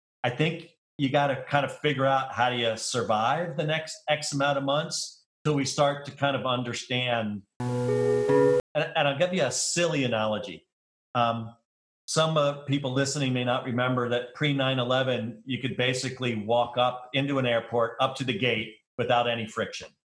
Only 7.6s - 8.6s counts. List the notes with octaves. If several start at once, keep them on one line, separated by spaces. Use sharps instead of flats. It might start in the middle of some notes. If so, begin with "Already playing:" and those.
Already playing: B2
B4
G#4
G#4
C#3 B4